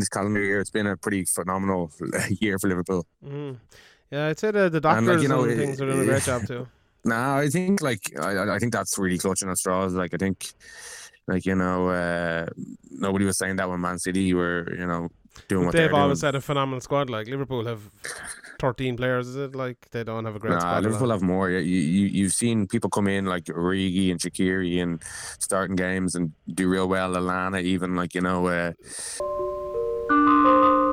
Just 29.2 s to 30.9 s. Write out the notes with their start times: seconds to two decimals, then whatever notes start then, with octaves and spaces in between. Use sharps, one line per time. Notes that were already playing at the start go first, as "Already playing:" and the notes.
Already playing: F#4 D5 C6
29.39 F#4
29.74 A#4
30.09 D4 D6 F#6
30.27 C6 D#6
30.44 C5 C6 D#6
30.62 C6 D#6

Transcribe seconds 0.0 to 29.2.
this calendar year. It's been a pretty phenomenal year for Liverpool. Mm. Yeah, I'd say the, the doctors And, and, like, you know, it- things are doing a great job too. Nah, I think like I, I- think that's really clutching at straws. Like I think, like you know, uh, nobody was saying that when Man City were you know doing what They've they're doing. always had a phenomenal squad. Like Liverpool have thirteen players. Is it like they don't have a great Nah, squad? Liverpool have more. You, you you've seen people come in like Origi and Shaqiri and starting games and do real well. Lallana even like you know uh,